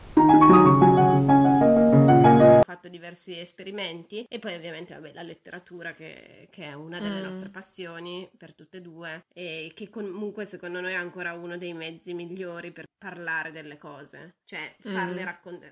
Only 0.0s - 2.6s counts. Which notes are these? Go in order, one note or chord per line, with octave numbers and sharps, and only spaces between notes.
D#3 A#5
D#3 G#5
C#6
F#3 D#6
C#3 C#6
F#3 G#5
C#3 F#5
C#3
C#4 G#5
C#4 F#5
A#3 D#5
A#3
C#3
A#2 F#5
A#3 G#5
A#2 D#5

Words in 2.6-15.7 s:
fatto diversi esperimenti e poi ovviamente vabbè, la letteratura che, che è una delle Mm. nostre passioni per tutte e due e che comunque secondo noi è ancora uno dei mezzi migliori per parlare delle cose, cioè farle Mm. raccon-